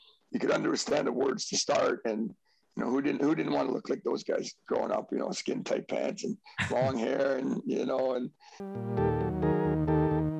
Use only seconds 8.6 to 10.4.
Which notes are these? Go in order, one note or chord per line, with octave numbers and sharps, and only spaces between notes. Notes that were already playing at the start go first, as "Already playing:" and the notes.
Already playing: G3
A#2
D#2 G4 A4
F#3
D#3 G#4 A#4
D#2
D#3 G4 A4
D#2